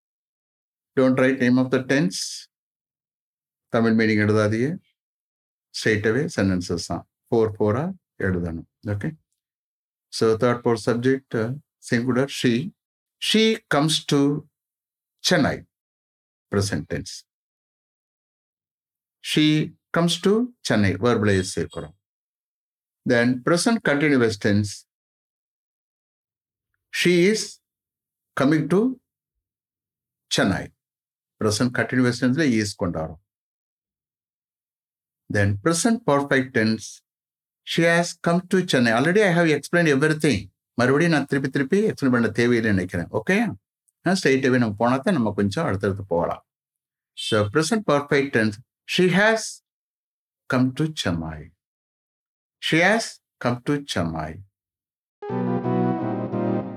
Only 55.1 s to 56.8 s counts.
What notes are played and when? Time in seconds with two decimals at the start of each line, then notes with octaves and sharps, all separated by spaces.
55.22 G#4
55.29 B2 F#3 B3 G4 A4
55.47 F4 G4
55.64 B2 F#3 B3 E4 F#4
55.98 A#2 G3 C4 D#4
56.32 A#2 G3 C4 D#4 F4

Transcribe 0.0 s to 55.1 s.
don't write name of the tense Tamil meaning எழுதாதீங்க. ஸ்ட்ரெயிட்டவே சென்டென்சஸ் தான். ஃபோர் ஃபோராக எழுதணும். Okay so third four subject singular she she comes to Chennai present tense she comes to Chennai வேர்பிளைஸ் சேர்க்கிறோம் then present continuous tense she is coming to Chennai present continuous டென்ஸ்ல is கொண்டாடும். Then present perfect tense she has come to Chennai already I have explain everything மறுபடியும் நான் திருப்பி திருப்பி explain பண்ண தேவையில்லை நினைக்கிறேன். Okay ஸ்ட்ரைட்டாகவே நம்ம போனால் தான் நம்ம கொஞ்சம் அடுத்தடுத்து போகலாம். So present perfect tense She has come to Chamai. She has come to Chamai.